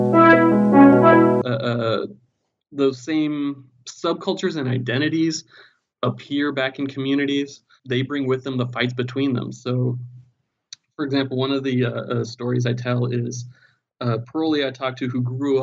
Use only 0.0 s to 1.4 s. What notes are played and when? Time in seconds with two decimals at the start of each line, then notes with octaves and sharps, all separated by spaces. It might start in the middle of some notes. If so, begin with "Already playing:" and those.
Already playing: B2 G#3 B3
0.12 B2 E4
0.33 B3
0.52 G#3
0.72 B2 C#4
0.92 B2
1.02 E4
1.12 B3